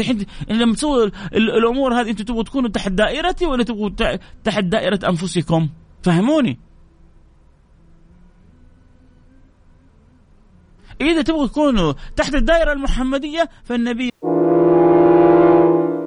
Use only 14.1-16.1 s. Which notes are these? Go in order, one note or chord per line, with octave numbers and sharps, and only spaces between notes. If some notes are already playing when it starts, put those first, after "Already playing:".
E3 D4 F4 G#4 A#4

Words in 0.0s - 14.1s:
الحين لما تسووا الأمور هذه أنتم تبغوا تكونوا تحت دائرتي ولا تبغوا تحت دائرة أنفسكم؟ فهموني. إذا تبغوا تكونوا تحت الدائرة المحمدية فالنبي